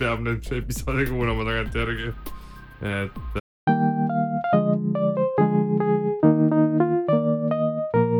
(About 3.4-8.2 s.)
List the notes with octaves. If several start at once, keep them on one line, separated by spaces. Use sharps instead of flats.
D#3 G3 A#3 G5
F5
F5
D3 F3 G#3 D#5
D5
C5
D3 F3 G#3 G#4
G#4
D#3 A#3 D#4
D#4
F4
D#3 A#3 D5
D#5
A#2 F3 A#3 A#4